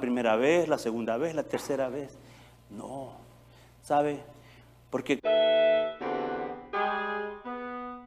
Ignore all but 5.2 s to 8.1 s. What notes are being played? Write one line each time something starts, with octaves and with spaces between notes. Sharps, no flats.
D#2 A4 B4 E5
E2 B2 D3 B3 C4 G4
G3 G#3 G#4
B3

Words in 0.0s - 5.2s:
primera vez, la segunda vez, la tercera vez. No, ¿sabe? Porque